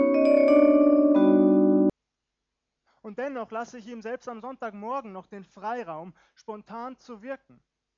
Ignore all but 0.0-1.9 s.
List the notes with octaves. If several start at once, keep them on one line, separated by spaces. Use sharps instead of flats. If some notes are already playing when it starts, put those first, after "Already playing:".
Already playing: B3 C#4 D#4 F#4 C#5
D#5
D5
C#5
D4 D5
G3 B3 D#4 F#4